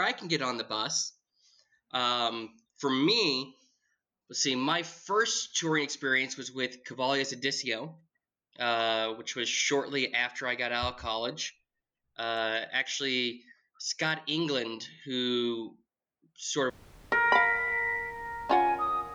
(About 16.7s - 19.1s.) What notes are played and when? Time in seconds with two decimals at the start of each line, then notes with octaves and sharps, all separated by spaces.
17.12 A4 A#4
17.32 F5 B5 B6
18.49 C#4 F4 F#5 G#5
18.79 D#6